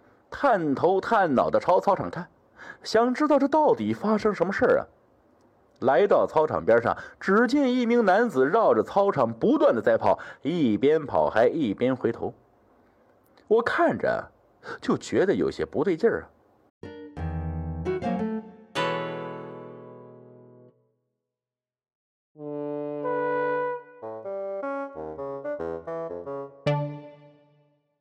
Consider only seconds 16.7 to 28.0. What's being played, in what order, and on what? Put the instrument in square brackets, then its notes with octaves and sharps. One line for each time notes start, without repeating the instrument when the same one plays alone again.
[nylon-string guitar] D4 A#4
E2 D#3
D#3 E4 F#4
F#3 A#3 C4 C#4 C5 F5
A3
[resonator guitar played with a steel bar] B2 E3 G#3 [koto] A4 B4 C#5
[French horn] D3
[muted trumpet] B4
[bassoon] A2
G3
C#4
D#2
C#3
D4
E2
E3
F2
C#3
[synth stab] D3 D4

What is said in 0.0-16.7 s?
探头探脑的朝操场看，想知道这到底发生什么事儿啊！来到操场边上，只见一名男子绕着操场不断的在跑，一边跑还一边回头。我看着就觉得有些不对劲儿